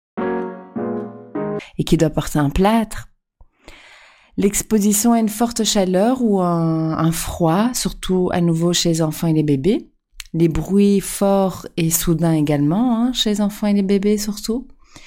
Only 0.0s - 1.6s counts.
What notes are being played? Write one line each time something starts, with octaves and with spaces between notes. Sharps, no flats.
F#3 A#3 C#4
A#2 G#3 B3 F4
D#3 G#3 D#4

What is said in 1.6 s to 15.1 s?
et qu'il doit porter un plâtre. L'exposition à une forte chaleur ou un froid, surtout à nouveau chez les enfants et les bébés les bruits forts et soudains également, hein, chez les enfants et les bébés surtout,